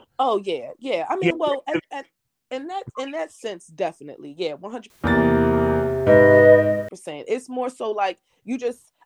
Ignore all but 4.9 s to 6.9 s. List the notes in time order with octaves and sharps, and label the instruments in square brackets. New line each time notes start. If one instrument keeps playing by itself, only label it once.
[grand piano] E2 A#3 A6 [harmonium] C3
[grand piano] G#2 [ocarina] B4 [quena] D#5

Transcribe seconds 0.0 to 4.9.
Oh yeah, yeah. I mean, yeah. well, at, at, in that in that sense, definitely, yeah, 100.